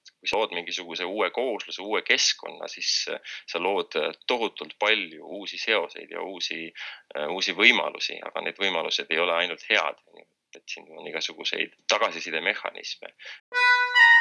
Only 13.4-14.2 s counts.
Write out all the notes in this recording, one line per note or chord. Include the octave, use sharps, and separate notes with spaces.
B4
B5
A#5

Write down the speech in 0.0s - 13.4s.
kui sa lood mingisuguse uue koosluse, uue keskkonna, siis äh, sa lood äh, tohutult palju uusi seoseid ja uusi, äh, uusi võimalusi, aga need võimalused ei ole ainult head. et siin on igasuguseid tagasisidemehhanisme,